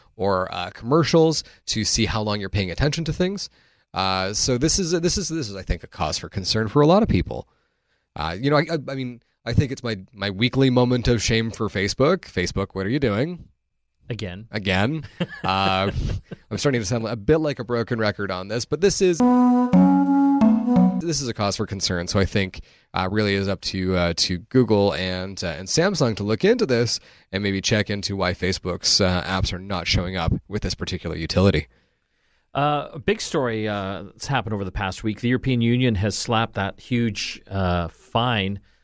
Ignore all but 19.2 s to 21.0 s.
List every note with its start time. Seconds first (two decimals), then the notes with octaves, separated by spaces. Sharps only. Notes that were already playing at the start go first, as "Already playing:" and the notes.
Already playing: B3
19.73 F#3 C#4
20.07 C#4
20.41 A3 B3
20.65 B3
20.76 F#3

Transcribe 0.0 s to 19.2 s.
or uh, commercials to see how long you're paying attention to things. Uh, so this is this is this is I think a cause for concern for a lot of people. Uh, you know, I, I, I mean, I think it's my my weekly moment of shame for Facebook. Facebook, what are you doing? Again, again. Uh, I'm starting to sound a bit like a broken record on this, but this is